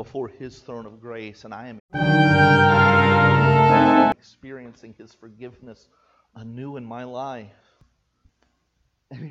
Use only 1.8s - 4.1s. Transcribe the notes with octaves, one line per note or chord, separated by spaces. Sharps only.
D3 D#3 F#3 G5
G2 C#3 A#4
F4 A4 F5 A5 F6
A#5
A3 A4 A#4
A3 C4 D#4 E5 F#5 G#5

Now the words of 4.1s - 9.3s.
experiencing His forgiveness anew in my life. And